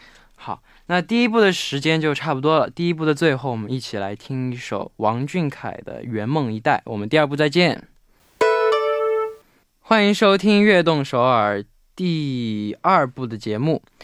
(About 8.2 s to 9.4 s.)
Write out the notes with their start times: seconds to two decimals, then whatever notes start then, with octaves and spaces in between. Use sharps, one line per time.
8.41 A4 B4 E5
8.72 D5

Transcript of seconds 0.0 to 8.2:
好，那第一部的时间就差不多了。第一部的最后，我们一起来听一首王俊凯的《圆梦一代》。我们第二部再见。